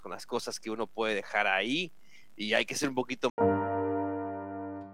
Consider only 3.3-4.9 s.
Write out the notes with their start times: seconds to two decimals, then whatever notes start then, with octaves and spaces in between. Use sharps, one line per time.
3.38 G2 A#4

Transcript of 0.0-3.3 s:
con las cosas que uno puede dejar ahí y hay que ser un poquito